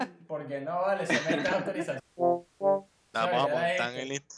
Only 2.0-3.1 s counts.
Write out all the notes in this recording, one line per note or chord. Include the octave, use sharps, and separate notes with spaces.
C3 F3
D3 G3